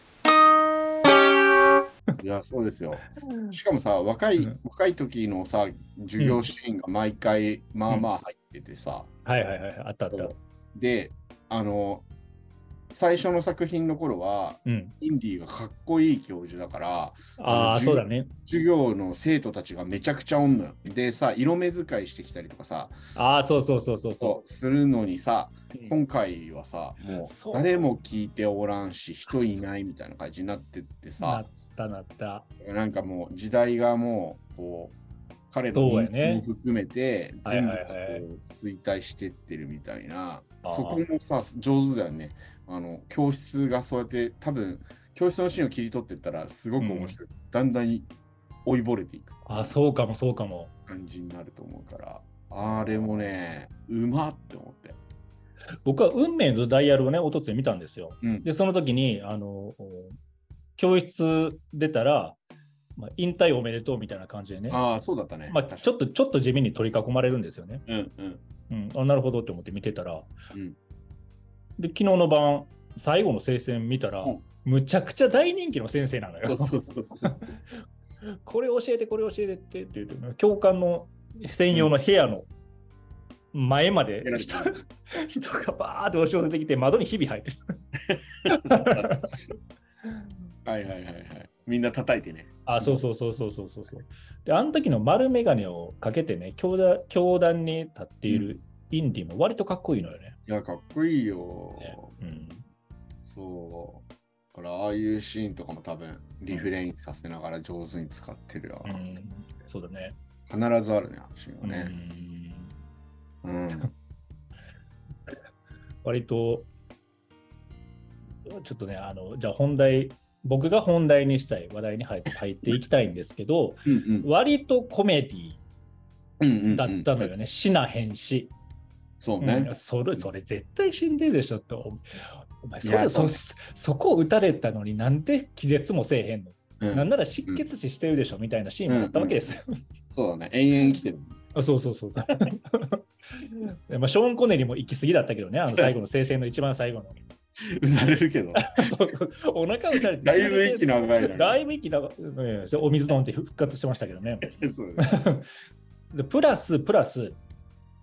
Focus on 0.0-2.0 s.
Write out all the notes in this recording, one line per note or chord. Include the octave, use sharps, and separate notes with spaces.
D#4 D#6
C#4 G4